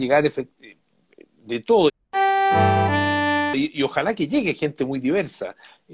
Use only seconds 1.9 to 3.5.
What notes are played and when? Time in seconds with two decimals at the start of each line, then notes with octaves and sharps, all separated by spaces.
2.15 G4
2.52 G2 E3 A3
2.90 D4